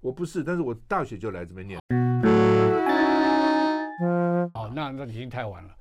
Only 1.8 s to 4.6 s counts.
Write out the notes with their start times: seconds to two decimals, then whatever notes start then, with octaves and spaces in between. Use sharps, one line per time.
1.91 B2 F#4
2.23 A2 F#3 E4 F#4 A4
2.86 C#4 D#4 G#5 A6
3.98 F3